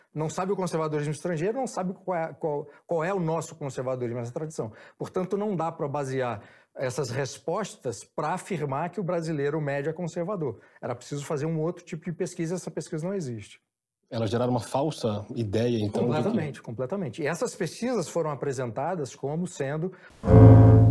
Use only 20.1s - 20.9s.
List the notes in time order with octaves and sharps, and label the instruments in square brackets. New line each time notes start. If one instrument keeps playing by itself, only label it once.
[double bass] A1 F2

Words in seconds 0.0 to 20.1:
Não sabem o conservadorismo estrangeiro, não sabem qual é, qual, qual é o nosso conservadorismo, essa tradição. Portanto, não dá para basear essas respostas para afirmar que o brasileiro médio é conservador. Era preciso fazer um outro tipo de pesquisa, essa pesquisa não existe. Elas geraram uma falsa ideia, então? Completamente, que... completamente. E essas pesquisas foram apresentadas como sendo